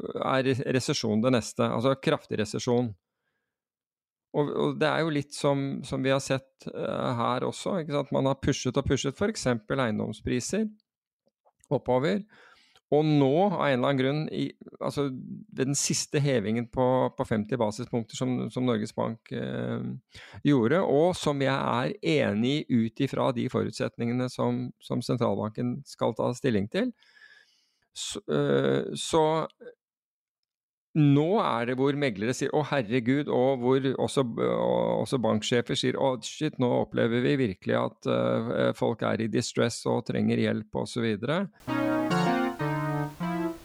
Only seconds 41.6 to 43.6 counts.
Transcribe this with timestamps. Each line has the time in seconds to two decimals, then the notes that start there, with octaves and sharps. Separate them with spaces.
41.67 B2 C#4 D#4
42.10 D3 F3 C#5 F#5 A#5 F6
42.25 A#3 C4 F4 F#5
42.59 D3 D#4
43.20 F3 E4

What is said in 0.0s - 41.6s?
er resesjon det neste. Altså kraftig resesjon. Og, og, det er jo litt som, som vi har sett uh, her også. ikke sant? Man har pushet og pushet f.eks. eiendomspriser oppover. Og nå, av en eller annen grunn, i, altså ved den siste hevingen på, på 50 basispunkter som, som Norges Bank eh, gjorde, og som jeg er enig i ut ifra de forutsetningene som, som, sentralbanken skal ta stilling til, så, eh, så nå er det hvor meglere sier 'å, herregud', og hvor også, også banksjefer sier 'å, shit, nå opplever vi virkelig at uh, folk er i distress og trenger hjelp', osv.